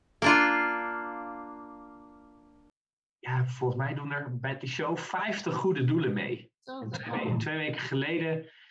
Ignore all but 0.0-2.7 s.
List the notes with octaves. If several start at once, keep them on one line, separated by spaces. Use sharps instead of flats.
A#3 D4 F4